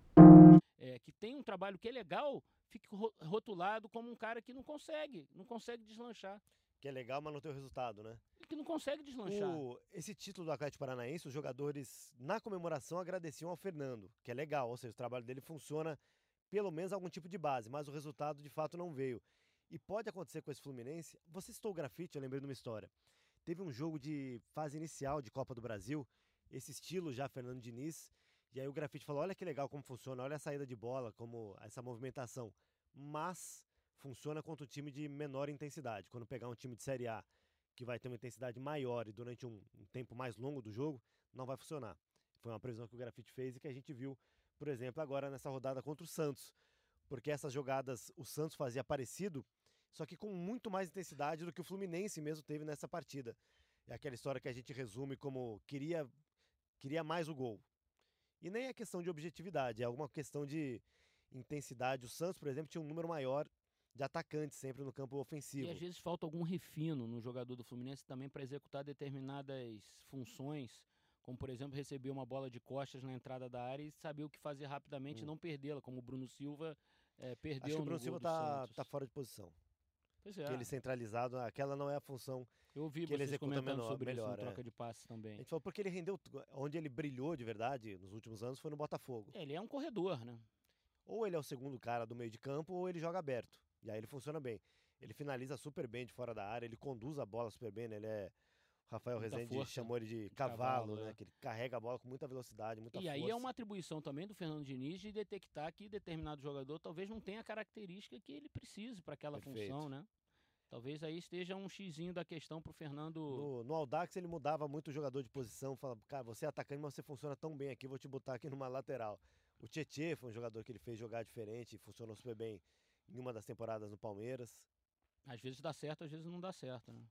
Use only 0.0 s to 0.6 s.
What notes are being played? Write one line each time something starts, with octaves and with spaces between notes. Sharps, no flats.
D#3 F3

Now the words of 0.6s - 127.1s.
é, que tem um trabalho que é legal, fique rotulado como um cara que não consegue, não consegue deslanchar. Que é legal, mas não tem o resultado, né? Que não consegue deslanchar. O, esse título do Atlético Paranaense, os jogadores na comemoração agradeciam ao Fernando, que é legal, ou seja, o trabalho dele funciona pelo menos algum tipo de base, mas o resultado de fato não veio. E pode acontecer com esse Fluminense. Você citou o grafite, eu lembrei de uma história. Teve um jogo de fase inicial de Copa do Brasil, esse estilo já Fernando Diniz. E aí o grafite falou: olha que legal como funciona, olha a saída de bola, como essa movimentação. Mas funciona contra um time de menor intensidade. Quando pegar um time de Série A que vai ter uma intensidade maior e durante um, um tempo mais longo do jogo, não vai funcionar. Foi uma previsão que o grafite fez e que a gente viu, por exemplo, agora nessa rodada contra o Santos. Porque essas jogadas o Santos fazia parecido só que com muito mais intensidade do que o Fluminense mesmo teve nessa partida. É aquela história que a gente resume como queria, queria mais o gol. E nem é questão de objetividade, é alguma questão de intensidade. O Santos, por exemplo, tinha um número maior de atacantes sempre no campo ofensivo. E às vezes falta algum refino no jogador do Fluminense também para executar determinadas funções, como por exemplo receber uma bola de costas na entrada da área e saber o que fazer rapidamente hum. e não perdê-la, como o Bruno Silva é, perdeu Acho que o Bruno Silva está tá fora de posição. Pois é. Aquele centralizado, aquela não é a função Eu ouvi que ele executa menor, sobre melhor, isso é. troca de passes também. A gente falou porque ele rendeu, onde ele brilhou de verdade nos últimos anos foi no Botafogo. É, ele é um corredor, né? Ou ele é o segundo cara do meio de campo ou ele joga aberto. E aí ele funciona bem. Ele finaliza super bem de fora da área, ele conduz a bola super bem, né? Ele é Rafael Muita Rezende força, chamou ele de, de cavalo, cavalo, né? é. Que ele carrega a bola com muita velocidade, muita E força. aí é uma atribuição também do Fernando Diniz de detectar que determinado jogador talvez não tenha a característica que ele precise para aquela Perfeito. função, né? Talvez aí esteja um xizinho da questão pro Fernando. No, no Audax ele mudava muito o jogador de posição, falava, cara, você é atacante, mas você funciona tão bem aqui, vou te botar aqui numa lateral. O Tietê foi um jogador que ele fez jogar diferente, funcionou super bem em uma das temporadas no Palmeiras. Às vezes dá certo, às vezes não dá certo, né?